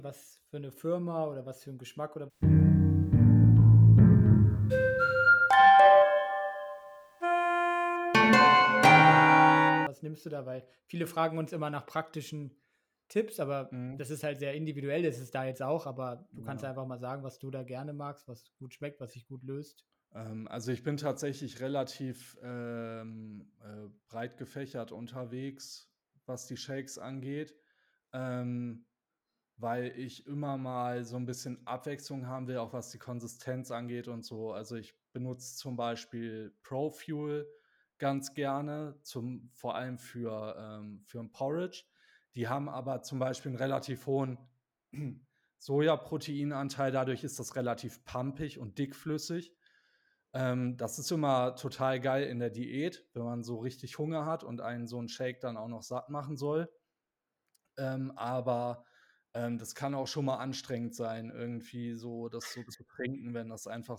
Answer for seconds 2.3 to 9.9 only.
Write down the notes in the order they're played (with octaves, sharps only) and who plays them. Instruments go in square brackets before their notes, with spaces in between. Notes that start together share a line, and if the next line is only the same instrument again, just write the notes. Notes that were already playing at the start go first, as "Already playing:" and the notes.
[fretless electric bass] F#2 D#3
A1 A#2 D3
A1
E2 C3 F3 G#3
G#2
[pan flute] C5
F6
[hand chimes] G5 A6 [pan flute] C6
[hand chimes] D5
[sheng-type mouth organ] F4
[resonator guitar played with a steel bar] A3
[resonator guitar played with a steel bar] C5 [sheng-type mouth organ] F#5
[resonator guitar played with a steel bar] D#3 G5 [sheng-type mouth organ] C#4 B4 A#5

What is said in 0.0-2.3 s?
was für eine Firma oder was für einen Geschmack oder